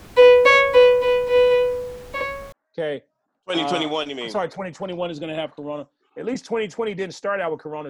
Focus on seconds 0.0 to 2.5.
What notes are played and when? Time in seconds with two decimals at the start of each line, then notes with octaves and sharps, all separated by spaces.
0.16 B4
0.45 C#5
0.74 B4
1.02 B4
1.29 B4
2.14 C#5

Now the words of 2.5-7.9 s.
Okay, 2021, you I'm mean? sorry, 2021 is gonna have Corona. At least 2020 didn't start out with Corona.